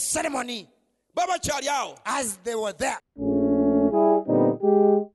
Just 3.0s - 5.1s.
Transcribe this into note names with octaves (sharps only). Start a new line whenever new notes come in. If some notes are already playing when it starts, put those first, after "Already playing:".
A#1 A3 C#4
G3 E4 G#4
A#2 D3 G3 B3 C4 D#4
G#3 G4